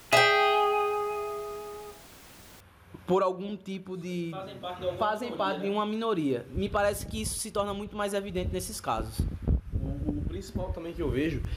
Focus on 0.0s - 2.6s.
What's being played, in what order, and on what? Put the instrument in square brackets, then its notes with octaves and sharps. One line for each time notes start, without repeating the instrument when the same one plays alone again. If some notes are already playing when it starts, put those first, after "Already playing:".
[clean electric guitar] G#4 [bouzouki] E5 G5